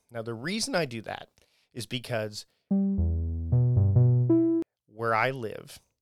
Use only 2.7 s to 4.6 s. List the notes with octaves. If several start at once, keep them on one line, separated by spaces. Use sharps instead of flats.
G3
E2
B2
G2
B2
E4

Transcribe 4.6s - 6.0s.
where I live,